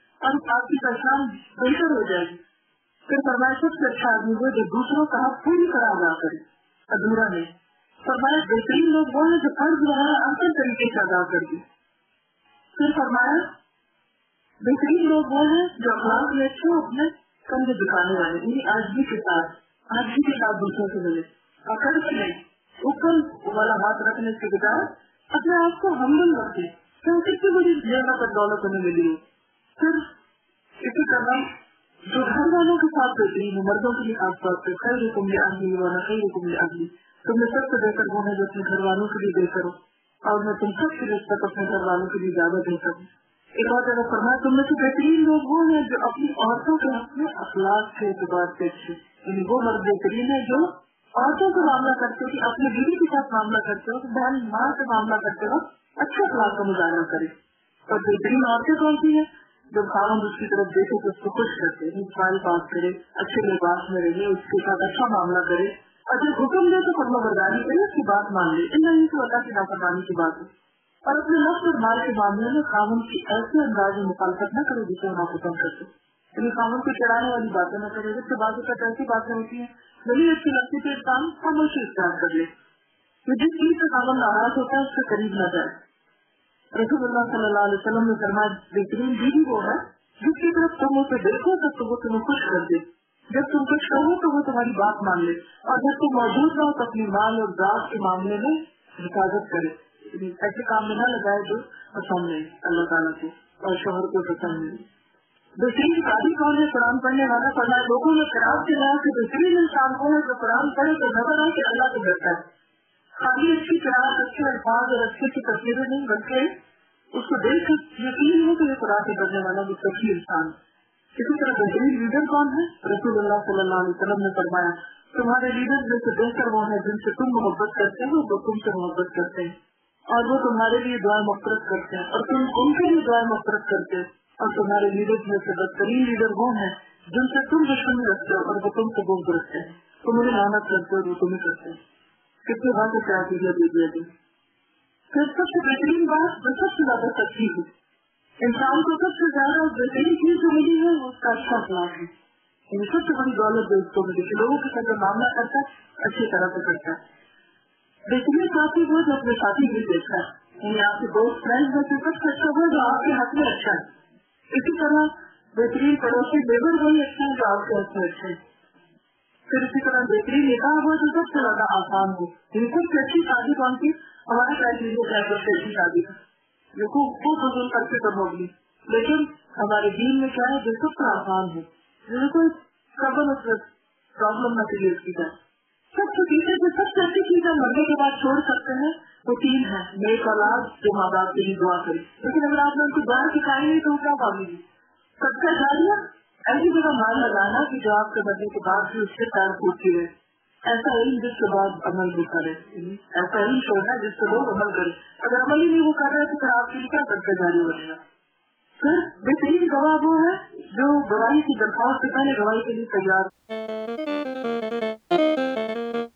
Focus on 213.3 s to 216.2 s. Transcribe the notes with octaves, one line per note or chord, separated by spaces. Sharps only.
A3
A3
A#3
D#4
D4
C4
C4
A#3
A3
A#3
A3
F4
D#4
C4
A3
A3
A#3
A#3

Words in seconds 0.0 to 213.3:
اور آپ کی پہچان بہتر ہو جائے گی۔ پھر فرمایا، سب سے اچھا آدمی وہ جو دوسروں کا حق پوری طرح ادا کرے۔ ادھورا نہیں فرمایا، بہترین لوگ وہ ہیں جو فرض وغیرہ اثر طریقے سے ادا کر دی پھر فرمایا، بہترین لوگ وہ ہیں جو اخلاق میں اچھے اپنے کندھے دکھانے والے یعنی آج بھی کے ساتھ، آج بھی کے ساتھ دوسروں سے ملے۔ اکڑ کے نہیں، اوپر والا ہاتھ رکھنے کے بجائے اپنے آپ کو ہمدل رکھے تو کتنی بڑی جگہ پر دولت ہمیں ملی۔ ہو پھر اسی طرح جو گھر والوں کے ساتھ بہترین ہے مردوں کے لیے خاص طور پہ خیر حکم لے آگے والا خیر حکم لے آگے تم نے سب سے بہتر وہ ہے جو اپنے گھر والوں کے لیے بہتر ہو اور میں تم سب سے رسپیکٹ اپنے گھر والوں کے لیے زیادہ بہتر ہوں ایک اور جگہ فرمایا، تم میں سے بہترین لوگ وہ ہیں جو اپنی عورتوں کے حق میں اخلاق کے اعتبار سے اچھے یعنی وہ مرد بہترین ہے جو عورتوں سے معاملہ کرتے کہ اپنے بیوی کے ساتھ معاملہ کرتے ہو بہن ماں سے معاملہ کرتے ہو اچھے اخلاق کا مظاہرہ کرے۔ اور بہترین عورتیں کون سی ہیں؟ جب خامن اس کی طرف دیکھے تو اس کو خوش کرتے اسمائل بات کرے، اچھے لباس میں رہے، اس کے ساتھ اچھا معاملہ کرے۔ اور جب حکم دے تو فرما برداری کرے، اس کی بات مان لے۔ ان نہیں تو اللہ کی نافرمانی کی بات ہے۔ اور اپنے نفس اور مال کے معاملے میں خامن کی ایسے انداز میں مخالفت نہ کرے جسے ہم پسند کرتے یعنی خامن کو چڑھانے والی باتیں نہ کرے، جس سے بعض اوقات ایسی باتیں ہوتی ہیں۔ بھلی اچھی لگتی تو انسان خاموشی اختیار کر لے۔ جس چیز سے خامن ناراض ہوتا ہے، اس سے قریب نہ جائے۔ رسول اللہ صلی اللہ علیہ وسلم نے فرمایا، بہترین بیوی وہ ہے جس کی طرف تم اسے دیکھو تو وہ تمہیں خوش کر دے جب تم کچھ کہو تو وہ تمہاری بات مان لے، اور جب تم موجود رہو تو اپنی مال اور ذات کے معاملے میں حفاظت کرے۔ یعنی ایسے کام میں نہ لگائے جو پسند نہیں۔ اللہ تعالیٰ کو اور شوہر کو پسند نہیں بہترین شادی کون ہے؟ قرآن پڑھنے والا پڑھنا لوگوں میں خراب کے لحاظ سے بہترین انسان کو ہے جو قرآن پڑھے تو نظر آئے کہ اللہ کو ڈرتا ہے۔ خالی اچھی قرآن اچھے الفاظ اور اچھی اچھی تصویریں نہیں، بلکہ اس کو دیکھ کر یقین ہو کہ یہ قرآن کے پڑھنے والا وہ سچی انسان اسی طرح بہترین لیڈر کون ہے؟ رسول اللہ صلی اللہ علیہ وسلم نے فرمایا، تمہارے لیڈر جن سے بہتر وہ ہیں، جن سے تم محبت کرتے ہو، وہ تم سے محبت کرتے ہیں۔ اور وہ تمہارے لیے دعائیں مفرت کرتے ہیں۔ اور تم ان کے لیے دعائیں مفرت کرتے اور تمہارے لیڈر میں سے بدترین لیڈر وہ ہیں، جن سے تم دشمنی رکھتے ہو اور وہ تم سے بوجھ رکھتے ہیں۔ تم انہیں محنت کرتے ہو، وہ تمہیں کرتے ہیں۔ کتنی بات کیا چیزیں دے دیا گئی پھر سب سے بہترین بات جو سب سے زیادہ سچی ہے، انسان کو سب سے زیادہ بہترین چیز جو ملی ہے، وہ اس کا اچھا اخلاق ہے۔ یعنی سب سے بڑی دولت جو اس کو ملی کہ لوگوں کے ساتھ جو معاملہ کرتا ہے، اچھی طرح سے کرتا ہے۔ بہترین ساتھی وہ جو اپنے ساتھی بھی دیکھتا ہے۔ یعنی آپ کے دوست فرینڈ میں سے سب سے اچھا وہ جو آپ کے حق میں اچھا ہے۔ اسی طرح بہترین پڑوسی لیبر وہی اچھا ہے جو آپ کے حق میں اچھے ہیں پھر اسی طرح بہترین نکاح ہوا جو سب سے زیادہ آسان ہو یعنی سب سے اچھی شادی کون سی ہمارا کرائٹیریا کیا سب سے اچھی شادی دیکھو خوب فضول کرتے کم ہوگی لیکن ہمارے دین میں کیا ہے جو سب سے آسان ہے جیسے کوئی سبن پرابلم نہ کریٹ کی جائے سب سے پیچھے جو سب سے اچھی چیز ہم مرنے کے بعد چھوڑ سکتے ہیں وہ تین ہے نیک اولاد جو ماں باپ کے لیے دعا کرے لیکن اگر آپ نے ان کو باہر سکھائیں گے تو کیا پاگے گی سب کا جاریہ ایسی جگہ مال لگانا کہ جو آپ کے مرنے کے بعد بھی اس سے پیر پھوٹتی رہے ایسا علم جس کے بعد عمل بھی کرے۔ ایسا علم چھوڑنا جس سے لوگ عمل کرے۔ اگر عمل ہی نہیں وہ کر رہے تو پھر آپ کے لیے کیا کرتے جاری بنے گا پھر بہترین گواہ وہ ہے جو گواہی کی درخواست سے پہلے گواہی کے لیے تیار